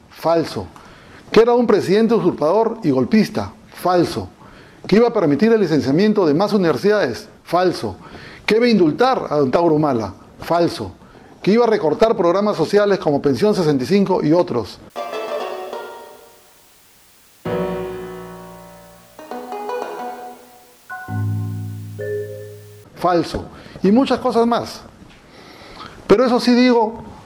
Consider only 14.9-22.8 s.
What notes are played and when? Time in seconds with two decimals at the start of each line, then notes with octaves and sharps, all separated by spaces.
14.96 F3 D5 F5
15.13 E3 A4 E5
15.28 A3 F4 D5
15.40 F#4 C#5
15.73 A#4
17.45 A#1 F#3 B3
19.19 D#4
19.31 B3
19.52 G#4
19.69 B4
19.82 F3
19.99 B3
20.90 F#5 C6 F#6
21.08 G#2 E3 A3 C#4
21.99 G#4 C5 D5 A6